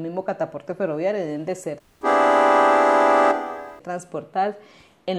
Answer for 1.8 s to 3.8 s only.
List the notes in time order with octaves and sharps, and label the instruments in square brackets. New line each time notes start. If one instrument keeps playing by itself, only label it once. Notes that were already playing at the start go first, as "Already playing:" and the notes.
[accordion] B3 C4 D4 E4 G4 G#4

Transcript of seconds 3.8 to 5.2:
transportadas en